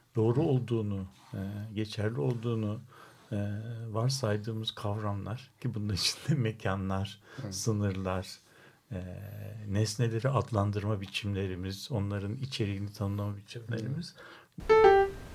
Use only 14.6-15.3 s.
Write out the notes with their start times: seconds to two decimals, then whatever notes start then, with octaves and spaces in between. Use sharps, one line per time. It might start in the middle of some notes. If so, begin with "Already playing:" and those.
14.69 A4
14.84 G4